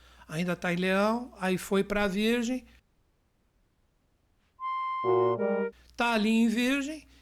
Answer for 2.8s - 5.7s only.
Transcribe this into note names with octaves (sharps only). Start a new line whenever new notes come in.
C6
A#2 F#4
G3 G#3 A#4